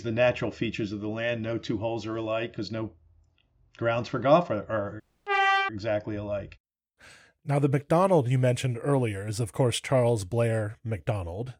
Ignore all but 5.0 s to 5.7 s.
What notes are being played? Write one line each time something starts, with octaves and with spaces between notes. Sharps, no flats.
G4